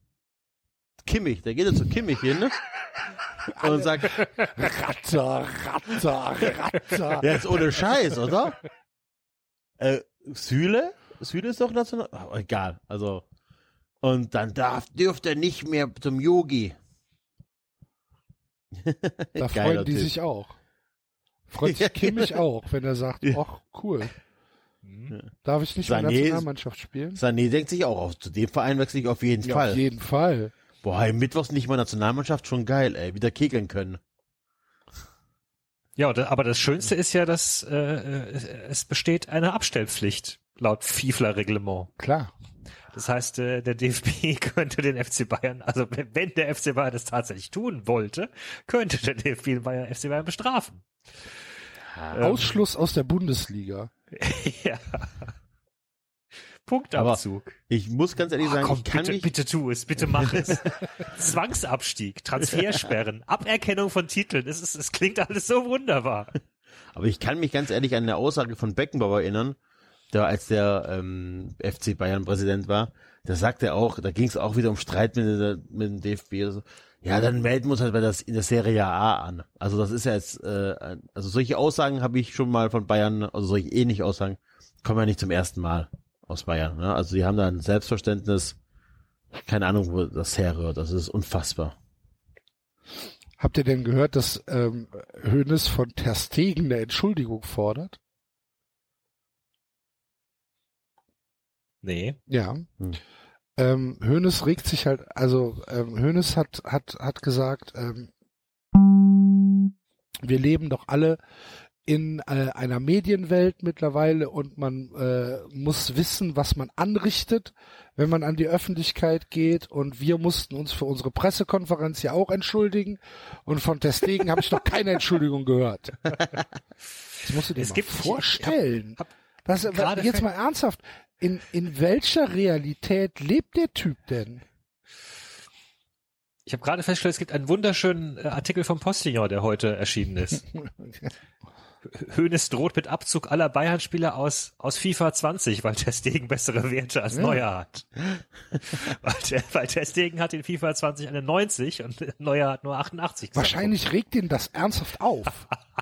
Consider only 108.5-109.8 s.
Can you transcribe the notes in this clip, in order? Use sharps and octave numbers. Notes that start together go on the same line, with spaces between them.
G3